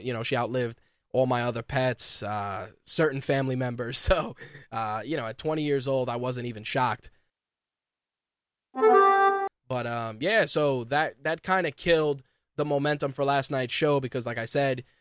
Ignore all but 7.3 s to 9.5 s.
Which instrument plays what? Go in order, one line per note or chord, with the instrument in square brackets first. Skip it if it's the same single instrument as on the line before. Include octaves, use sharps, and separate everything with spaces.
[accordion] C4
A4
B3
G4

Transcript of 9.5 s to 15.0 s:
But um, yeah, so that that kind of killed the momentum for last night's show because, like I said,